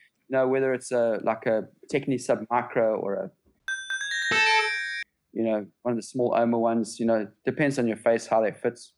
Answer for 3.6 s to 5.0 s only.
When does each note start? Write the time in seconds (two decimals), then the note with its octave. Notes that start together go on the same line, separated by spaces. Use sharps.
3.68 G6
3.90 G6
4.01 G#6
4.11 A#6
4.22 A#6
4.32 A4 C#7
4.46 D7
4.60 D7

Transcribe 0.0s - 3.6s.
you know whether it's a like a Technisub Micro or a